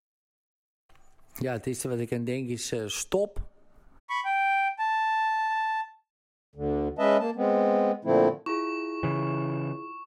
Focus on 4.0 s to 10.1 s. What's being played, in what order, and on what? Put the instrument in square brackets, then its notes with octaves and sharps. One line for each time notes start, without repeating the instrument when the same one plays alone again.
[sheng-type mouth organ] B5 C#6
G5
A5
[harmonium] D2 D3
G#3 C#4 B4 D#5 E5 A5
A#3 A5
G#3 B3 C4
A#2 D3 F3 A3 C4 E4
[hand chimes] E4 F4 G#4 [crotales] C#6
[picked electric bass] C#3 E3